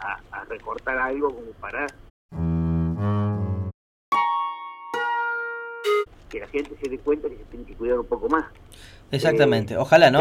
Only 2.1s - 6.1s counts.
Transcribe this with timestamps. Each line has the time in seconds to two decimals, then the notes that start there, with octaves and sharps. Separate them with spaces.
2.32 E2
2.98 G#2
3.33 F#2
4.12 A#5 C#6
4.94 A#4
5.85 G#4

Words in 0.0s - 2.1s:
a, a, recortar algo como para